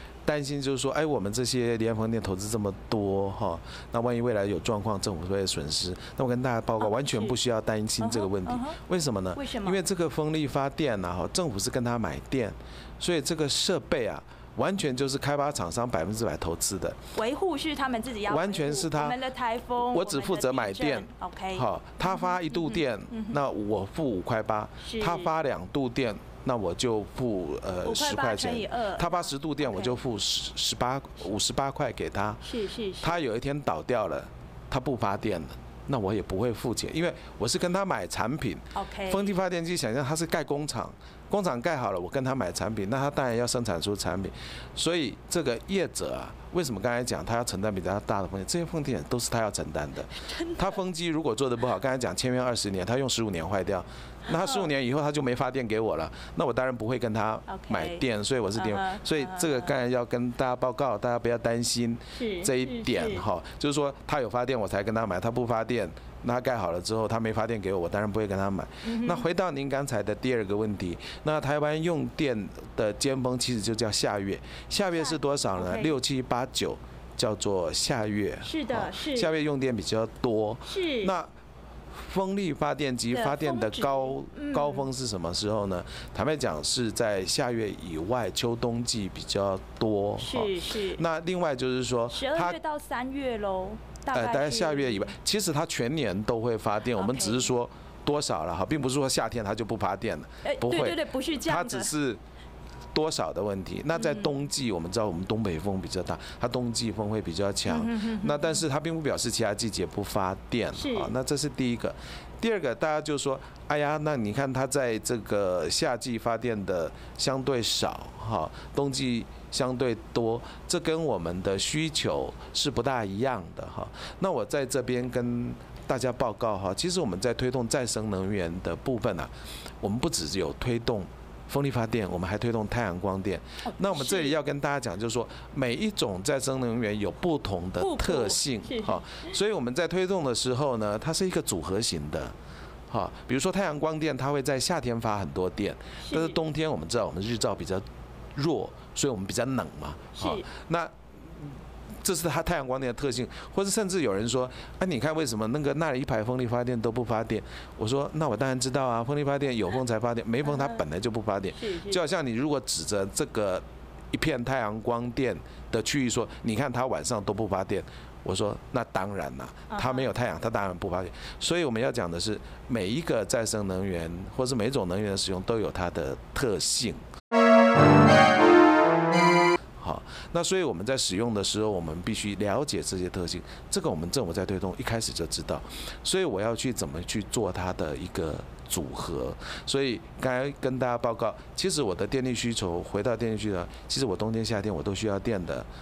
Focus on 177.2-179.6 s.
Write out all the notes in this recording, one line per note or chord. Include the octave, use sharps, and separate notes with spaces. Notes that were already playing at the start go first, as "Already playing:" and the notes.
A#3 C#5 E5
G2 A#2 D3 A3 E6
C#5 D#5 F#5 G5 G6 C7
D#4 F4 A4
E3
F3 B5 C7 D7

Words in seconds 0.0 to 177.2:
担心就是说，哎，我们这些离岸风电投资这么多哈，那万一未来有状况，政府会损失。那我跟大家报告，完全不需要担心这个问题。为什么呢？为什么？因为这个风力发电呢，哈，政府是跟他买电，所以这个设备啊，完全就是开发厂商百分之百投资的。维护是他们自己要。完全是他。我们的台风，我只负责买电。OK。好，他发一度电，那我付五块八。他发两度电。那我就付呃十块钱，他八十度电，我就付十十八五十八块给他。是是是。他有一天倒掉了，他不发电了，那我也不会付钱，因为我是跟他买产品。OK。风力发电机，想象他是盖工厂，工厂盖好了，我跟他买产品，那他当然要生产出产品。所以这个业者啊，为什么刚才讲他要承担比较大的风险？这些风险都是他要承担的。他风机如果做的不好，刚才讲签约二十年，他用十五年坏掉，那他十五年以后他就没发电给我了，那我当然不会跟他买电，所以我是电。所以这个刚才要跟大家报告，大家不要担心这一点哈，就是说他有发电我才跟他买，他不发电。那盖好了之后，他没发电给我，我当然不会跟他买。那回到您刚才的第二个问题，那台湾用电的尖峰其实就叫下月，下月是多少呢？六七八九叫做下月。是的，是。下月用电比较多。是。那风力发电机发电的高高峰是什么时候呢？坦白讲是在夏月以外，秋冬季比较多。是是。那另外就是说，十二月到三月喽。呃，大概夏月以外，其实它全年都会发电，我们只是说多少了哈，并不是说夏天它就不发电了，不会，对对对，不是这样，它只是多少的问题。那在冬季，我们知道我们东北风比较大，它冬季风会比较强，那但是它并不表示其他季节不发电啊。那这是第一个，第二个大家就说，哎呀，那你看它在这个夏季发电的相对少哈，冬季。相对多，这跟我们的需求是不大一样的哈。那我在这边跟大家报告哈，其实我们在推动再生能源的部分啊，我们不只有推动风力发电，我们还推动太阳光电。那我们这里要跟大家讲，就是说每一种再生能源有不同的特性哈，所以我们在推动的时候呢，它是一个组合型的哈。比如说太阳光电，它会在夏天发很多电，但是冬天我们知道我们日照比较弱。所以我们比较冷嘛，好，那这是它太阳光电的特性，或者甚至有人说，哎，你看为什么那个那里一排风力发电都不发电？我说，那我当然知道啊，风力发电有风才发电，没风它本来就不发电。就好像你如果指着这个一片太阳光电的区域说，你看它晚上都不发电，我说那当然了，它没有太阳，它当然不发电。所以我们要讲的是，每一个再生能源或是每种能源的使用都有它的特性。